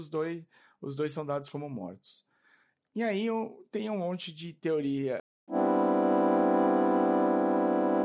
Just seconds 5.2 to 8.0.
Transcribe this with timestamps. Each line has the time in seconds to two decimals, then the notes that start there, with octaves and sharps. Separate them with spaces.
5.50 G3 B3 C4 D4 E4